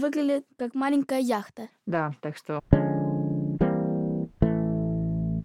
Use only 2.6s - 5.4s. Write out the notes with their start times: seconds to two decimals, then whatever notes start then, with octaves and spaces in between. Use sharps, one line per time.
2.73 D3 F3 G#3 C#4
3.61 E3 G3 A#3 C4
4.42 A1 E3 A3